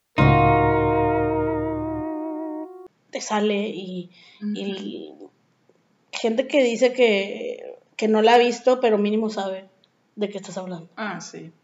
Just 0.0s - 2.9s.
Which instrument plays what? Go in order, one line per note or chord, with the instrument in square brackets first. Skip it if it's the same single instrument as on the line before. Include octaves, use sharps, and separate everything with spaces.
[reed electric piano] C#2 A2 [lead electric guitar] D#4 [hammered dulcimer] F4 F#4 [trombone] A#4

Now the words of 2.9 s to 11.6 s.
te sale y, y gente que dice que, que no la ha visto pero mínimo sabe de qué estás hablando, Ah, sí.